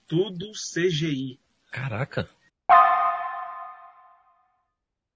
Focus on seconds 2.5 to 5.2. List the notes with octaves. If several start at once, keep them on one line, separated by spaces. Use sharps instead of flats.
F5 F#5 C6 D#6 A6